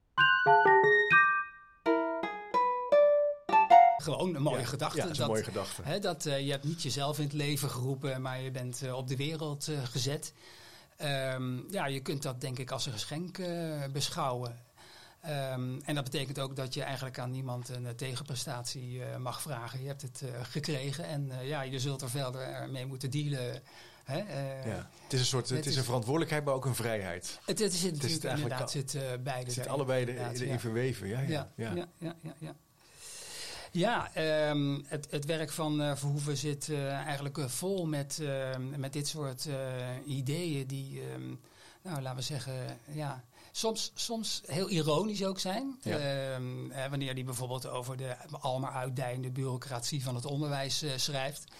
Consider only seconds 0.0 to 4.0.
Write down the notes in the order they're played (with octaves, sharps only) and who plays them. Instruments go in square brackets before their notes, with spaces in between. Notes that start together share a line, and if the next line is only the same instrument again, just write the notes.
[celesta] C6 G6 F7 [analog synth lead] F#6
[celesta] G#4 F5 A5
[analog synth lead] G4 [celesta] A5 A#6
[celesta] G#4 [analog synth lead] A#6
[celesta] D6 G6 D#7
[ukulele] E4 A#4
G#4
B4
D5
G4 A5
F5 F#5 A#5